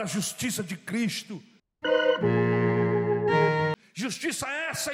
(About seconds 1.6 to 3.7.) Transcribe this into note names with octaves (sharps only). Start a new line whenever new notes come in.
D#4 B4 C5 F#6
A#2 F3 G#4
D#3 A#4